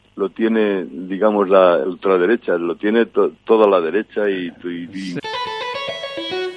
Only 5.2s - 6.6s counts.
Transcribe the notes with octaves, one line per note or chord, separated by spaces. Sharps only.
A4
B4
A4
B4
C#5
E5
C#5
E4
F#4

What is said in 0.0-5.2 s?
lo tiene, digamos, la ultraderecha, lo tiene to- toda la derecha y, y- y Sí.